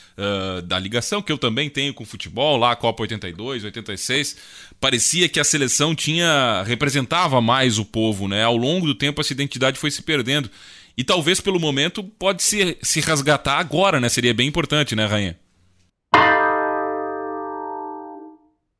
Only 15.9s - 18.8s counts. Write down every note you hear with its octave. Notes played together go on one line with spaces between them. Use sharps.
D#4 G4 A4 D#5 F5 B5